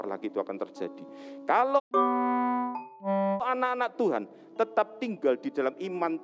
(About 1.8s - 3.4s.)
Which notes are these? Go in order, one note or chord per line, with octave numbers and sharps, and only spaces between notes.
B3 G4 C#5 D6
A5
G3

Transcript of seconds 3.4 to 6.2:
anak-anak Tuhan tetap tinggal di dalam iman